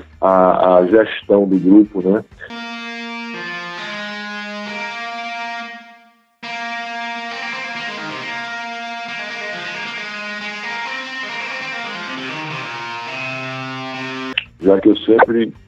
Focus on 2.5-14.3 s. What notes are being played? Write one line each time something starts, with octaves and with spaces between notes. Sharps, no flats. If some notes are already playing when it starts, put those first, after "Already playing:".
Already playing: A#3
F3
G#3
A#3
A#3
C4
A#3
C4
A#3
A#3
G#3
D#3
C3
A#3
A#3
G#3
A#3
G#3
F3
G#3
A#3
A#3
G#3
G#3
A#3
C4
G#3
A#3
C4
A#3
C4
C4
A#3
G#3
F3
C3
C3
D#3
C3
A#2
C3
C3